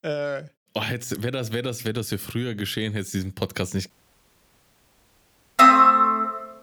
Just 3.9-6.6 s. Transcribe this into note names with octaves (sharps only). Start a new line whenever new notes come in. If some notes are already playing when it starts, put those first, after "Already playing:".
A3 C4 D#6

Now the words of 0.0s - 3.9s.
Äh, Oh, wäre das, wär das, wär das hier früher geschehen, hätte es diesen Podcast nicht